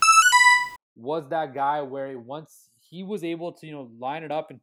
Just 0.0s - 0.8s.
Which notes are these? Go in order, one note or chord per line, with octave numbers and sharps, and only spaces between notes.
E6
E6
F#6
B5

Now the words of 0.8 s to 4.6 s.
was that guy where once he was able to, you know, line it up and